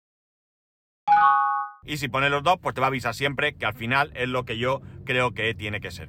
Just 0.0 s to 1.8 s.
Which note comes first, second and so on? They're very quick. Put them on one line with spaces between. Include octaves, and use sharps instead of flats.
G#5 F#6 D#6 C#6